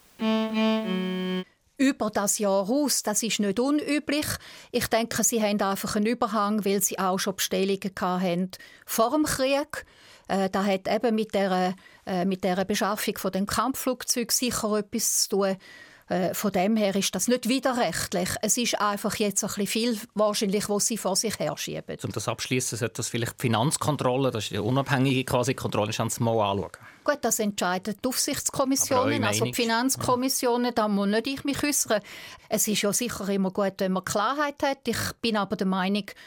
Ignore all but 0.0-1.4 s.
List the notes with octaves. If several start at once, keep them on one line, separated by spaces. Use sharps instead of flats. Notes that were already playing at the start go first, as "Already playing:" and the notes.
A3
A3
F#3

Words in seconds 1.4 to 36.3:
über das Jahr aus, das ist nicht unüblich. Ich denke, sie haben einfach einen Überhang, weil sie auch schon Bestellungen hatten vor dem Krieg. Äh, da hat eben mit der, äh, mit der Beschaffung von dem Kampfflugzeug sicher etwas zu tun. Äh, von dem her ist das nicht widerrechtlich. Es ist einfach jetzt ein bisschen viel, wahrscheinlich, was sie vor sich herschieben. Um das abschließen sollte das vielleicht die Finanzkontrolle, das ist die unabhängige quasi Kontrolle, mal anschauen. Gut, das entscheiden die Aufsichtskommissionen, also die Finanzkommissionen, ja. da muss nicht ich mich äußern. Es ist ja sicher immer gut, wenn man Klarheit hat. Ich bin aber der Meinung,